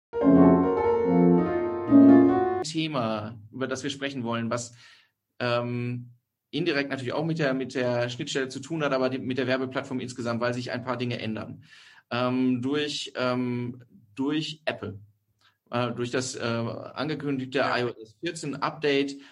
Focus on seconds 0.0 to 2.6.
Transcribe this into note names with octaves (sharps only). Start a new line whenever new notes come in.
A#4
F2 C#3 A3 C#4 C5
F#4
A4
A#4
A4
A#4
F3 C4 F4 A4
D#4
F4
A#2 A3 C#4 D#4
F4
F#4